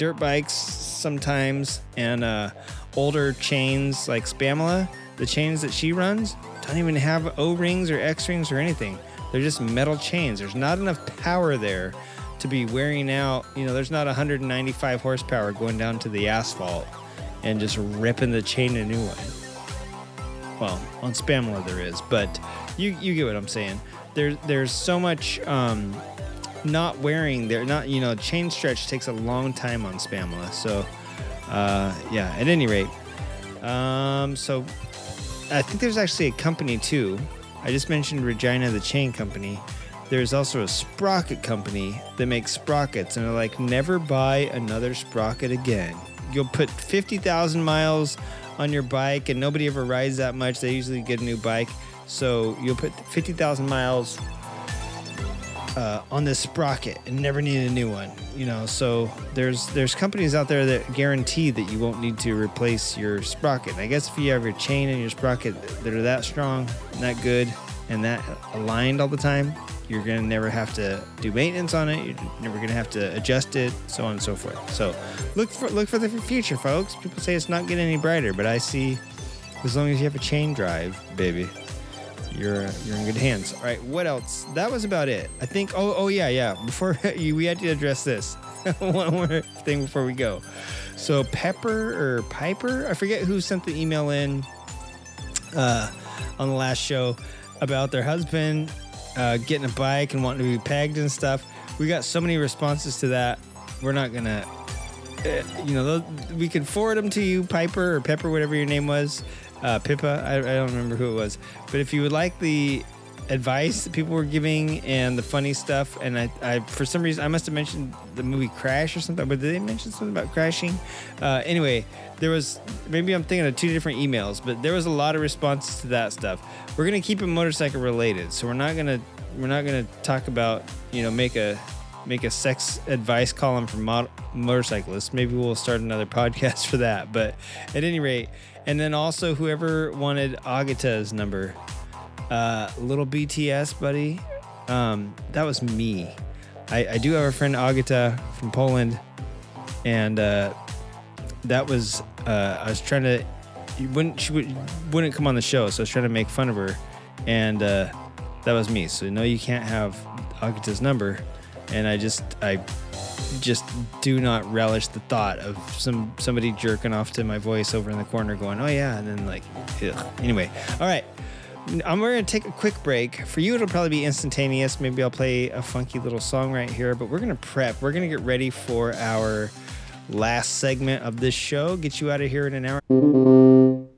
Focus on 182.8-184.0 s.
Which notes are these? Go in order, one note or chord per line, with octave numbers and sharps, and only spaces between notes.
C3
D3
C3
C3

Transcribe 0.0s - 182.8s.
dirt bikes sometimes and uh, older chains like spamela the chains that she runs don't even have o-rings or x-rings or anything. They're just metal chains. There's not enough power there to be wearing out you know there's not 195 horsepower going down to the asphalt and just ripping the chain a new one. Well on spamela there is but you you get what i'm saying. There, there's so much um, not wearing there not you know chain stretch takes a long time on spamela so uh, yeah at any rate um, so i think there's actually a company too. I just mentioned regina the chain company. There's also a sprocket company that makes sprockets and they're like never buy another sprocket again. You'll put 50000 miles on your bike and nobody ever rides that much. They usually get a new bike. So you'll put 50000 miles uh, on this sprocket and never need a new one. You know, so there's there's companies out there that guarantee that you won't need to replace your sprocket. And I guess if you have your chain and your sprocket that are that strong, and that good, and that aligned all the time, you're gonna never have to do maintenance on it. You're never gonna have to adjust it, so on and so forth. So look for look for the future, folks. People say it's not getting any brighter, but I see as long as you have a chain drive, baby, you're you're in good hands. All right, what else? That was about it. I think. Oh, oh yeah, yeah. Before we had to address this one more thing before we go. So Pepper or Piper, I forget who sent the email in uh, on the last show about their husband uh, getting a bike and wanting to be pegged and stuff. We got so many responses to that. We're not gonna, uh, you know, we can forward them to you, Piper or Pepper, whatever your name was, uh, Pippa. I, I don't remember who it was, but if you would like the advice that people were giving and the funny stuff, and I, I for some reason I must have mentioned the movie Crash or something, but did they mention something about crashing? Uh, anyway, there was maybe I'm thinking of two different emails, but there was a lot of responses to that stuff. We're gonna keep it motorcycle related, so we're not gonna we're not gonna talk about you know make a make a sex advice column for mod- motorcyclists. Maybe we'll start another podcast for that. But at any rate, and then also whoever wanted Agata's number, uh, little BTS buddy, um, that was me. I, I do have a friend Agata from Poland, and uh, that was uh, I was trying to wouldn't she would, wouldn't come on the show, so I was trying to make fun of her, and uh, that was me. So no, you can't have Agata's number, and I just I just do not relish the thought of some somebody jerking off to my voice over in the corner, going, "Oh yeah," and then like, ugh. anyway. All right, I'm going to take a quick break. For you, it'll probably be instantaneous. Maybe I'll play a funky little song right here, but we're going to prep. We're going to get ready for our last segment of this show. Get you out of here in an hour